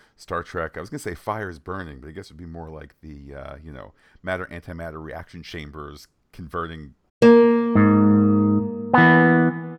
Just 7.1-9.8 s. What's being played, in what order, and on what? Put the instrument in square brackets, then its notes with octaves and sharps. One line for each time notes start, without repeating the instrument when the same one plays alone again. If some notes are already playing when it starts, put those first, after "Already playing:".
[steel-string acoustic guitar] A#3
[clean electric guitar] G#2
E3 B3